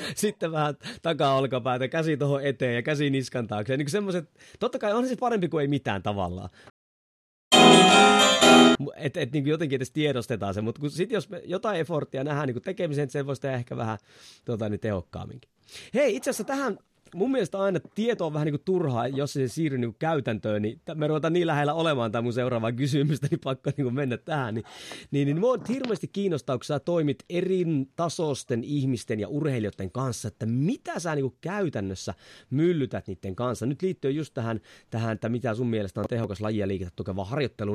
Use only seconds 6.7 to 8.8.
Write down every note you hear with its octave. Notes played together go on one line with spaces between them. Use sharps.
A1 A2 G#3 B3 D#5 C6
F#3 G#5
C#3 G#3 C4
C5 D5 E5
E2 C3 E3 C#4 B4 D#5